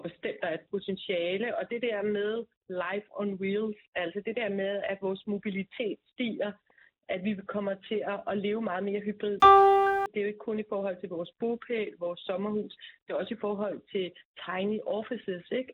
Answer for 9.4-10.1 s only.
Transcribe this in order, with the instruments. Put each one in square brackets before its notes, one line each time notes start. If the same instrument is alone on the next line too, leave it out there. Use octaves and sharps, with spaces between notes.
[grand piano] G4 [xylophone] D6
[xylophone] G6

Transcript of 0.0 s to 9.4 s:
bestemt, der er et potentiale. Og det der med life on wheels, altså det der med, at vores mobilitet stiger, at vi kommer til at, leve meget mere hybrid.